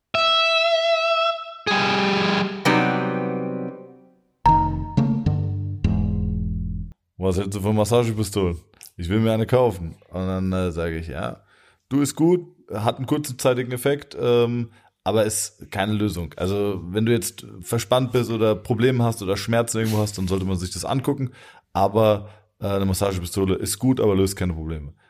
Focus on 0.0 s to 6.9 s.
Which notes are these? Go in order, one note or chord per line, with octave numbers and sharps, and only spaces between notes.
E5
G3 G#4
C3 F#3 G3 B3 C4 D#4
F1 D#3 A#5
C#3 A3 A#3
G2 D3
E1 E2 G#2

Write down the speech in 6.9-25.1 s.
was hältst du von Massagepistolen? Ich will mir eine kaufen. Und dann äh, sage ich, ja, du ist gut, hat einen kurzzeitigen Effekt, ähm, aber ist keine Lösung. Also wenn du jetzt verspannt bist oder Probleme hast oder Schmerzen irgendwo hast, dann sollte man sich das angucken. Aber äh, eine Massagepistole ist gut, aber löst keine Probleme.